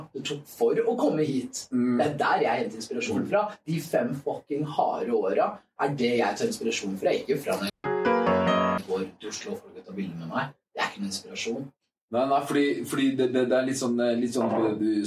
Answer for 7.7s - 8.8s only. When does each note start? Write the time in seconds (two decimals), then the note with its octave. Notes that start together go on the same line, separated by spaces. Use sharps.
7.84 F#3 G#4
8.05 A#3 B4
8.26 F#2 C#5
8.47 F#2 D#5